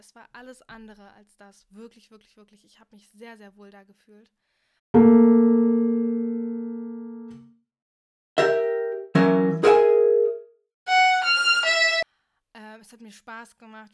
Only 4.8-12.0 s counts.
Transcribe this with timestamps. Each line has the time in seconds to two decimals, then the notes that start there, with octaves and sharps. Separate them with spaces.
4.94 A3 A#3
8.38 G4 A#4 E5
9.15 E3 F#3 C#4 A#4 E5
9.64 G#4 A#4 E5 G5 G#5
10.88 F#5
11.24 F6
11.65 E5